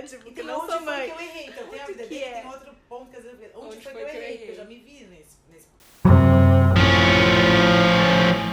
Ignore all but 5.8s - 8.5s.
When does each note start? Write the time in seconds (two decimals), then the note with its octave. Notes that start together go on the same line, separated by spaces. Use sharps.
6.05 F#2 C3 F#3
6.76 A1 F3 C#4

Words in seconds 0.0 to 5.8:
Tipo, então, que não sou mãe. Onde foi que eu errei? Então, tem a vida dele, é? tem outro ponto que às vezes... Onde, onde foi, foi, que eu errei? Porque eu já me vi nesse, nesse...